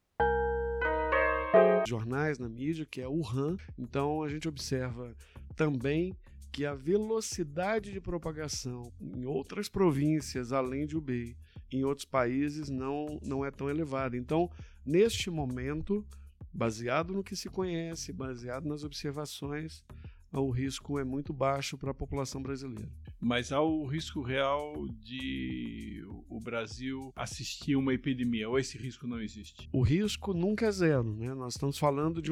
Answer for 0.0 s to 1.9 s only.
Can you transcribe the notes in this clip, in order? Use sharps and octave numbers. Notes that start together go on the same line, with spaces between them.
C2 A#4 G#5 G6
D#4 B4
C5 C#5 D#5
F#3 F#4 G#4 A4 C5 D#5 E5 G5